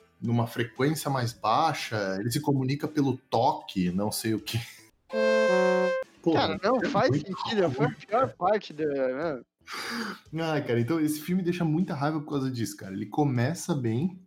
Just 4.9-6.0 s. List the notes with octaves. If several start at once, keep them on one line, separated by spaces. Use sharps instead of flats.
A3 C5
F#3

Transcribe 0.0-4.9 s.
numa frequência mais baixa, ele se comunica pelo toque, não sei o que.